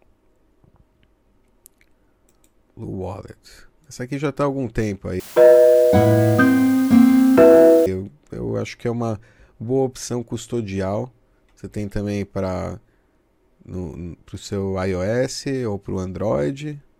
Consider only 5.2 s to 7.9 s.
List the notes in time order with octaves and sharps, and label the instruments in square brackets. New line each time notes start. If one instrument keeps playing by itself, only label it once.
[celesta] F4 B4 D#5
[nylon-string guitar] A2 E4 F#5
[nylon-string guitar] C4 [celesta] D#6 G6
[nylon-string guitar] A#3 C4
[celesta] E4 B4 E5 [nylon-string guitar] F#4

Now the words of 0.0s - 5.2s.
Blue Wallet. Essa aqui já está há algum tempo aí.